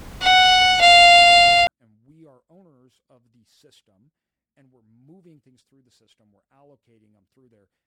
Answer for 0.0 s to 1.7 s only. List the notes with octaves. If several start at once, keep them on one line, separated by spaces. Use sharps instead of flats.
F#5
F5